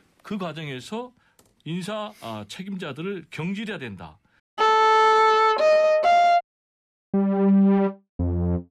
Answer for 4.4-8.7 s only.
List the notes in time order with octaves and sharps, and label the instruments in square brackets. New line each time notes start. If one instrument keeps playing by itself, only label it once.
[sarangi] A4
D#5
F5
[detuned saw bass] G3
F2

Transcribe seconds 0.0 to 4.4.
그 과정에서 인사 아, 책임자들을 경질해야 된다.